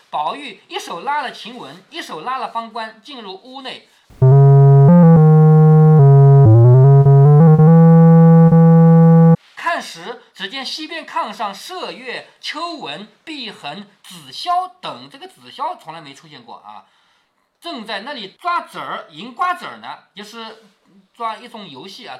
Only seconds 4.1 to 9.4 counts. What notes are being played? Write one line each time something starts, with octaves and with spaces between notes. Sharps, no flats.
C3
C#3
F3
E3
D#3
C#3
A2
A#2
B2
C3
C#3
C#3
D3
E3
D#3
D#3
E3
E3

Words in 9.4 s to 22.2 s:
看时，只见西边炕上麝月、秋纹、碧痕、紫霄等，这个紫霄从来没出现过啊。正在那里抓子儿、赢瓜子儿呢，就是抓一种游戏啊。